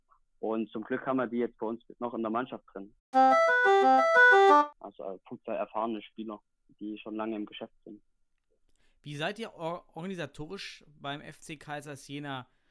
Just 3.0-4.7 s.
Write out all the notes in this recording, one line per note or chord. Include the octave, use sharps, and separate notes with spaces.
C4
E5
B4
G4
C4
E5
B4
G4
D4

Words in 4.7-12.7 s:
Also äh, Fußball erfahrene Spieler, die schon lange im Geschäft sind. Wie seid ihr organisatorisch beim FC Kaisers Jena